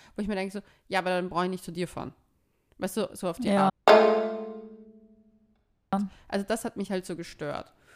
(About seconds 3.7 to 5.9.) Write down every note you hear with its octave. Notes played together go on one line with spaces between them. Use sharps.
G#3 A3 F4